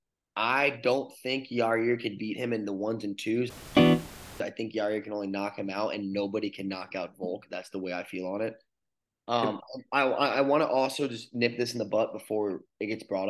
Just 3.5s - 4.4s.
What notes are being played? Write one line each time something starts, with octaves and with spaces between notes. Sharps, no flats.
E3 B3 D4 F#4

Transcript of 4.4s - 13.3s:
I think Yair can only knock him out, and nobody can knock out Volk. That's the way I feel on it. Um, I I want to also just nip this in the butt before it gets brought